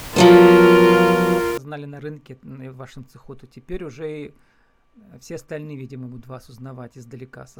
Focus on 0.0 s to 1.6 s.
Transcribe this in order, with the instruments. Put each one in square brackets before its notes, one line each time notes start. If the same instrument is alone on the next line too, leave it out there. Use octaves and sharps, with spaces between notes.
[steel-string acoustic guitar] F3 F#3 B3 [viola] F4 A#4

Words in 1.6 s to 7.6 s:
знали на рынке, в вашем цеху, то теперь уже и все остальные, видимо, будут вас узнавать издалека, со